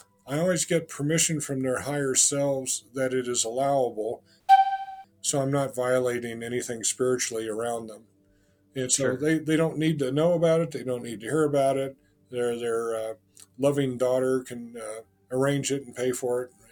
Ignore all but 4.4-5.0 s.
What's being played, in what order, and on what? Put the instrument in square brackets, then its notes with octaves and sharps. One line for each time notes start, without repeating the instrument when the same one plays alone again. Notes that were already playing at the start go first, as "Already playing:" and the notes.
[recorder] G5